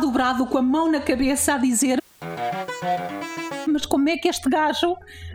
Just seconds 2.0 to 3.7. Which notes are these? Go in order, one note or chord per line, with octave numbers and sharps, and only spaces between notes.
E2
A#2
F#3
B4
F3
F2
G2
E4
E4
C#4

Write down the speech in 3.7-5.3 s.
Mas como é que este gajo